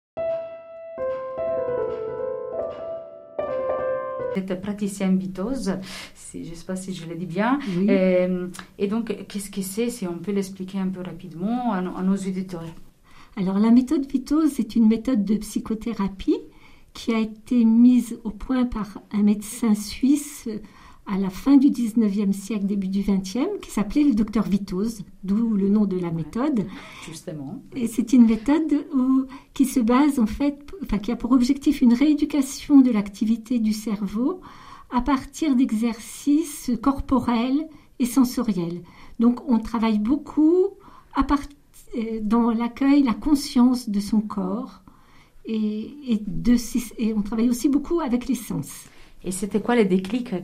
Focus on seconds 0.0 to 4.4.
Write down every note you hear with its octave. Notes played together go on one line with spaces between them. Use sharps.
E5
C5
E5
C5
B4
B4
A4
A4
B4
C5
E5
D5
E5
D5
C5
C5
D5
C5
B4